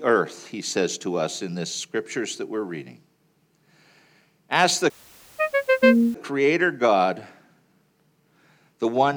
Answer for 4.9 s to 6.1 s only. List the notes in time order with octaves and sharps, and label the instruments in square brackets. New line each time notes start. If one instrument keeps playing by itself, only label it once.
[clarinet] D#5
C#5
C5
[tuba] A#3 [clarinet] C5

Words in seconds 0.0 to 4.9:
earth, he says to us in this scriptures that we're reading. Ask the